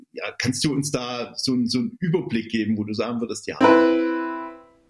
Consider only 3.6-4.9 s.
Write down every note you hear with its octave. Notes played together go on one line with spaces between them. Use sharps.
C4 E4 B4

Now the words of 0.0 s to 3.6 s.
ja, kannst du uns da so, so einen Überblick geben, wo du sagen würdest, ja,